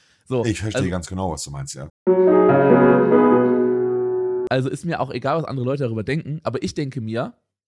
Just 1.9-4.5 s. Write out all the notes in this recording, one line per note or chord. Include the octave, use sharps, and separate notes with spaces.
F#3
D#4 G#4
C#3
F#3 B3 G#4 B4
G#3
B3 D#4 G#4 B4
B2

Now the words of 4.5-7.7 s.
Also ist mir auch egal, was andere Leute darüber denken, aber ich denke mir,